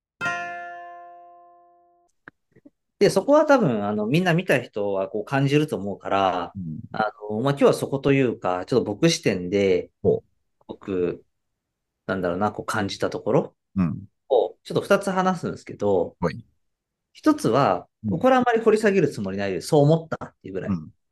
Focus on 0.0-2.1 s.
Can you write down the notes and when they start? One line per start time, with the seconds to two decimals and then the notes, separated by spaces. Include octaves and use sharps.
0.21 F4 C5 F6 A#6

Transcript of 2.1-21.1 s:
で、そこは多分、あの、みんな見た人はこう感じると思うから、うん。あの、まあ、今日はそこというか、ちょっと僕視点で僕、なんだろうな、こう感じたところうん。を、ちょっと二つ話すんですけどはい、一つは、うんこれはあんまり掘り下げるつもりないです。そう思ったっていうぐらいうん。